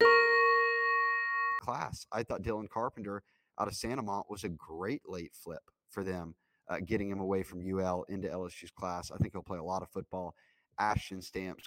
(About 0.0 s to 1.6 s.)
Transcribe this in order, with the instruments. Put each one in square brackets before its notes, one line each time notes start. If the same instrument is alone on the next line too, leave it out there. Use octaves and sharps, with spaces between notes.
[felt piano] A#4 [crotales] C#6 A#6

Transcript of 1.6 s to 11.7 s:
class. I thought Dylan Carpenter out of St. Amant was a great late flip for them, uh, getting him away from UL into LSU's class. I think he'll play a lot of football. Ashton Stamps